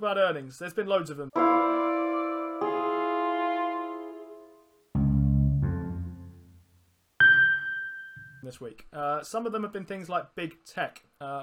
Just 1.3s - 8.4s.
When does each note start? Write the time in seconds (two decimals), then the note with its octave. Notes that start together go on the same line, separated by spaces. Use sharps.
1.36 E4 C5 D5 F5
2.61 F4 G#4
4.95 C#2
5.62 F2
7.20 G6